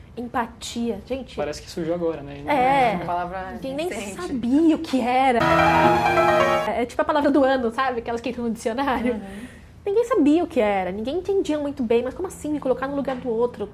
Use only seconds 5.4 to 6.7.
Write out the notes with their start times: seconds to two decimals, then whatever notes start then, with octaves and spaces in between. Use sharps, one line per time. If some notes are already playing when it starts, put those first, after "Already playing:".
Already playing: E2 C#3 E3 D#5 E5
5.50 E5
5.59 G5
5.66 G#5
5.74 A#5
5.83 A#2 G#5
5.95 G#5
6.06 G5
6.17 E5
6.28 D#5
6.40 C#5